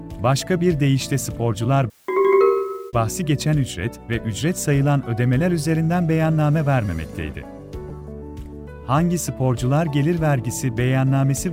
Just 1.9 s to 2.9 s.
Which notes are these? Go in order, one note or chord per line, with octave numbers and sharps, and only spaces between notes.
F#4
G4
F#4
G4
A#4